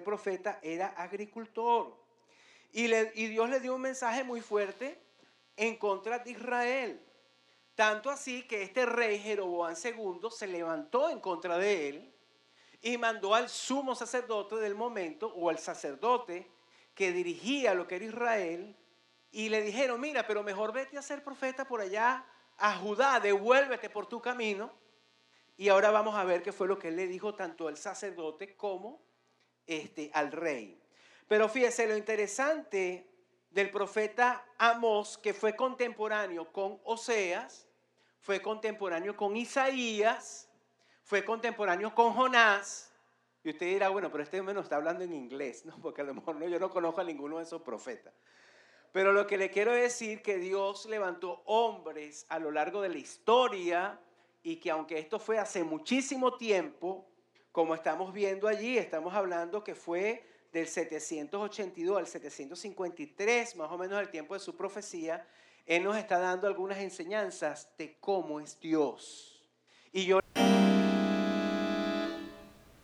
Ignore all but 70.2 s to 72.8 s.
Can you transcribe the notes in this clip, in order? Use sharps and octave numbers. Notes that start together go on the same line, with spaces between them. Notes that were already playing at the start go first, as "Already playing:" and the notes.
G3 G#3 A#3 C4 D4 E4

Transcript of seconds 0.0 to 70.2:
profeta era agricultor. Y, y Dios le dio un mensaje muy fuerte en contra de Israel. Tanto así que este rey Jeroboam II se levantó en contra de él y mandó al sumo sacerdote del momento o al sacerdote que dirigía lo que era Israel y le dijeron, mira, pero mejor vete a ser profeta por allá a Judá, devuélvete por tu camino y ahora vamos a ver qué fue lo que él le dijo tanto al sacerdote como este, al rey. Pero fíjese, lo interesante del profeta Amós, que fue contemporáneo con Oseas, fue contemporáneo con Isaías, fue contemporáneo con Jonás. Y usted dirá, bueno, pero este menos está hablando en inglés, ¿no? Porque a lo mejor no, yo no conozco a ninguno de esos profetas. Pero lo que le quiero decir que Dios levantó hombres a lo largo de la historia y que aunque esto fue hace muchísimo tiempo, como estamos viendo allí, estamos hablando que fue del 782 al 753, más o menos el tiempo de su profecía, Él nos está dando algunas enseñanzas de cómo es Dios. Y yo